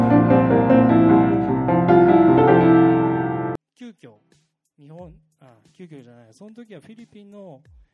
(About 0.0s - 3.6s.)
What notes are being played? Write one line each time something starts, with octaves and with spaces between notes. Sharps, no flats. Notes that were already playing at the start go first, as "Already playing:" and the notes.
Already playing: C2 A#2 C4
F3 D4
C2 C4
C2 A#3
A#2 C4
F3 E4
C2
C2
C3
F3
C2 F4
C2 E4
C3
A4
F3 G4
E4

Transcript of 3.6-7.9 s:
急遽日本あ急遽じゃないその時はフィリピンの